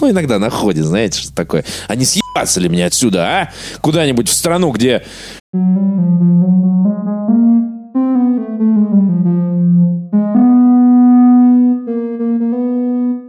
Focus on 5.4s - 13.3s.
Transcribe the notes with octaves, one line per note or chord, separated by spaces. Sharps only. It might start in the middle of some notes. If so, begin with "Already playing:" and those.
F#3
G3
F3
F3
F#3
F#3
G#3
G#3
A#3
C4
B3
A3
A3
G#3
G3
F3
F3
G#3
B3
A#3
A#3
A#3
B3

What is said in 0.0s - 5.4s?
Ну, иногда находит, знаете, что такое. А не съебаться ли мне отсюда, а? Куда-нибудь в страну, где